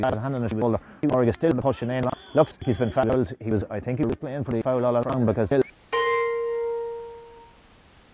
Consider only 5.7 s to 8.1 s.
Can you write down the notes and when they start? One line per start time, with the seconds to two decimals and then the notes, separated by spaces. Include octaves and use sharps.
5.93 A#4 C6